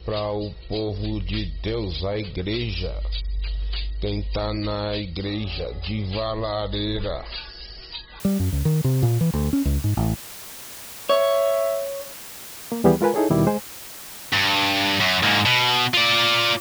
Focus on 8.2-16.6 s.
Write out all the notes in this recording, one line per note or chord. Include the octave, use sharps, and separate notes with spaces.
G3
F#2
C#2
D#3
C3
A#2
E3
D2
C#4
C#2
G#2
A1
C#5 E5
A#3
D#2 E3 G3 B3 G4 G#4
G#3 F4 A#4 B4 G#5
D#4 E4 G#4 A4 C#5
D#2 B2 D#3 G3 E4 D6
G#3 C5 G#5
G2
F#2
G#2 A#3
B2
F4 D5